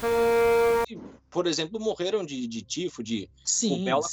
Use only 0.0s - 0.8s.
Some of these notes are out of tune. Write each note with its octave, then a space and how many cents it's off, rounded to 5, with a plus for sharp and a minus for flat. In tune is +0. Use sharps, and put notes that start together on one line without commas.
A#3 -5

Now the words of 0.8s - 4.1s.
que, por exemplo, morreram de, de tifo, de sim, rubéola sim.